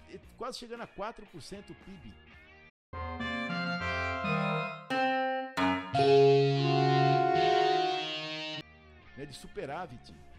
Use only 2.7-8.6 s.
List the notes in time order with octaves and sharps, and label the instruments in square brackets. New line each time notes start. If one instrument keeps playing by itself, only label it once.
[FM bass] E2 [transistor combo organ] C5
[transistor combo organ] C3 [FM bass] A#3 [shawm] D5
[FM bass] F3 [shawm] F5
[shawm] F5
[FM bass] F2 [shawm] G4 [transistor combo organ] C5 E5 F5
[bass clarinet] D#3 [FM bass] G3 [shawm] D#6
[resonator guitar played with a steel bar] C4
F#2
[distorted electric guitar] C#3 [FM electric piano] G#4 F5
[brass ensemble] F4 F#4
[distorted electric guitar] D#3